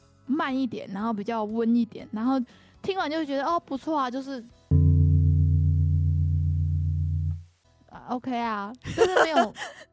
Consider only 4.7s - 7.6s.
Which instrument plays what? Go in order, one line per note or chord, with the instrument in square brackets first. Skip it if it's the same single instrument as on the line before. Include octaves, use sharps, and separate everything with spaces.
[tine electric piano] F2 D3